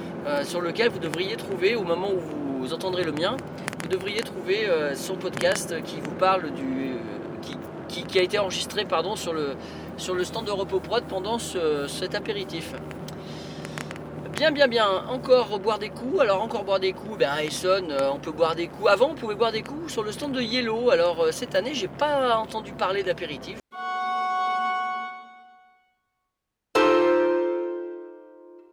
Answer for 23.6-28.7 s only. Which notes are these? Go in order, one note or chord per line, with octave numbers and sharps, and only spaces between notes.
F#5 C#6
D#4 F4 G4 A4 C5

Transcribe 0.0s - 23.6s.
euh, sur lequel vous devriez trouver au moment où vous entendrez le mien vous devriez trouver son podcast qui vous parle du qui, a été enregistré pardon sur le stand de Repos Prod pendant ce- cet apéritif. Bien, bien, bien. Encore boire des coups. Alors, encore boire des coups. Ben, Essonne, euh, on peut boire des coups. Avant, on pouvait boire des coups sur le stand de Yellow. Alors, euh, cette année, j'ai pas entendu parler d'apéritif.